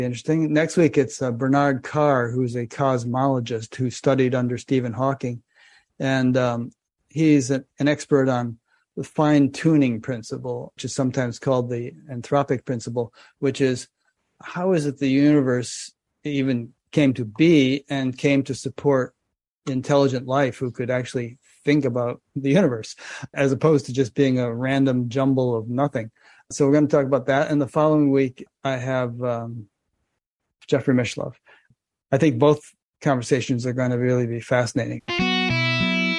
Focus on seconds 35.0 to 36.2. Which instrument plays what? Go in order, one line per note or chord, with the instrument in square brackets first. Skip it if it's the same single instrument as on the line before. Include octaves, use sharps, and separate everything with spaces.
[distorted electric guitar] F4
[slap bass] F#3 B3 [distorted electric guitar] F#4
[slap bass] B2 [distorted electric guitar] E4
[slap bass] F#3 B3